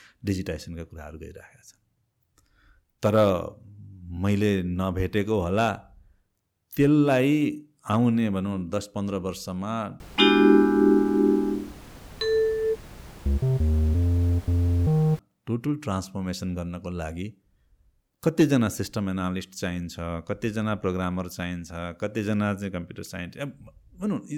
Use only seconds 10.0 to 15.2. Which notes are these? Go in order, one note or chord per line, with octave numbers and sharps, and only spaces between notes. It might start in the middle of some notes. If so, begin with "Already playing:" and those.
G#3 B3 D4 E4 F#4 G4
A4
C#2
C3
D#2
F2
F2
D#3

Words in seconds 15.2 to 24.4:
टोटल ट्रान्सफर्मेसन गर्नको लागि कतिजना सिस्टम एनालिस्ट चाहिन्छ कतिजना प्रोग्रामर चाहिन्छ कतिजना चाहिँ कम्प्युटर साइन्टिस्ट भनौँ